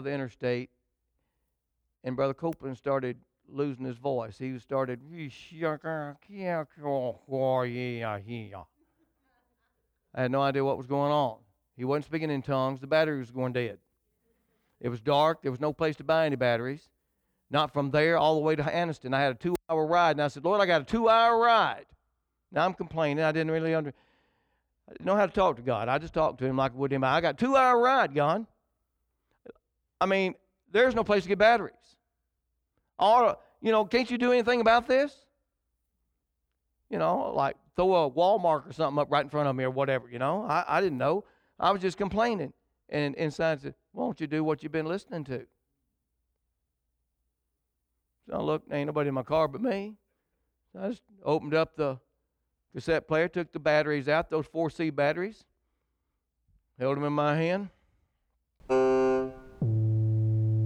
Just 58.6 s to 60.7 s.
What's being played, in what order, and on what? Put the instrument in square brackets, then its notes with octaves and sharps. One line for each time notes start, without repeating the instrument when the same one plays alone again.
[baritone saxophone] C3
[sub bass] A2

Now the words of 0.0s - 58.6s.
of the interstate. And Brother Copeland started losing his voice. He started, I had no idea what was going on. He wasn't speaking in tongues. The battery was going dead. It was dark. There was no place to buy any batteries. Not from there all the way to Anniston. I had a two hour ride, and I said, Lord, I got a two hour ride. Now I'm complaining. I didn't really under, I didn't know how to talk to God. I just talked to him like I would him. I got two hour ride, God. I mean, there's no place to get batteries. All, you know, can't you do anything about this? You know, like throw a Walmart or something up right in front of me or whatever, you know. I, I didn't know. I was just complaining. And inside said, Won't you do what you've been listening to? So I looked, ain't nobody in my car but me. So I just opened up the cassette player, took the batteries out, those 4C batteries, held them in my hand.